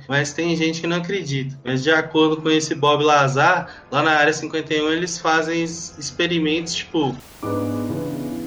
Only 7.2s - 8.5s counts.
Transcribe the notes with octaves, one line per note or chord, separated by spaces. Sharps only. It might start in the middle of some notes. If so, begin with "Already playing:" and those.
G#2 G#3 B3 D4 D6
C#3 E3 B3 D4